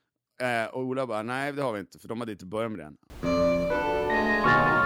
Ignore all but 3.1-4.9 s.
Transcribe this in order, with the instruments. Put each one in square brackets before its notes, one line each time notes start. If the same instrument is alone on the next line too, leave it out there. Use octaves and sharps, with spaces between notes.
[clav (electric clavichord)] F2 [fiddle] D5
[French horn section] D4 F#4 [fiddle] A4 [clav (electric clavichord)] B4
[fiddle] G#3 F4 [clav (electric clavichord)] A3 [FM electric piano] A#6
[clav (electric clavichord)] D#2 B2 G#5 [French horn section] D#3 F#3 [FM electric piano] C#6 F6 A6